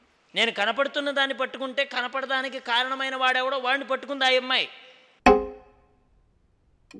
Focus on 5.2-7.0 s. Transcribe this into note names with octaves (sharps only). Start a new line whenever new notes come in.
C4 G#4 F#5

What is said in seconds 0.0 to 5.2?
నేను కనపడుతున్న దాన్ని పట్టుకుంటే కనపడడానికి కారణమైన వాడెవడో వాడిని పట్టుకుంది ఆ అమ్మాయి.